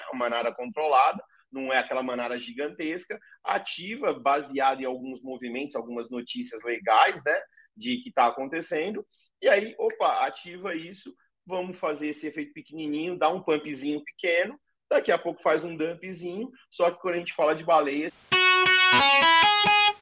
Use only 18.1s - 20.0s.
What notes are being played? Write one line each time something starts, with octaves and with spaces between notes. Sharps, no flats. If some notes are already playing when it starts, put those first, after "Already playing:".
F#4
F#4
B3
C#4
E4
G#4
G#4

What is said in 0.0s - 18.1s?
uma manada controlada, não é aquela manada gigantesca, ativa, baseada em alguns movimentos, algumas notícias legais, né? de que está acontecendo, e aí, opa, ativa isso, vamos fazer esse efeito pequenininho, dá um pumpzinho pequeno, daqui a pouco faz um dumpzinho, só que quando a gente fala de baleia, a